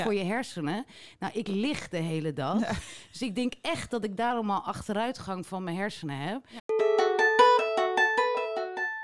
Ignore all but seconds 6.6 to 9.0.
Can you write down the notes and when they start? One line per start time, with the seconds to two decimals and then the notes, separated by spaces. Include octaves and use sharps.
6.69 A4
6.79 G#4 E5
6.98 F#4
7.19 A4 A5
7.39 B4
7.59 E5
7.77 F#4
7.97 A5
8.17 B4
8.37 E5
8.56 F#4
8.77 A5